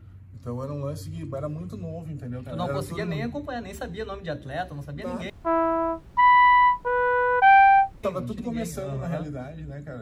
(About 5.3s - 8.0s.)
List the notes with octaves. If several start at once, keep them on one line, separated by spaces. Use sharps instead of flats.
E4
B5
B4
G5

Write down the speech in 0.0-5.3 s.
Então era um lance que era muito novo, entendeu? Cara? Tu não era conseguia nem acompanhar, nem sabia nome de atleta, não sabia não, ninguém.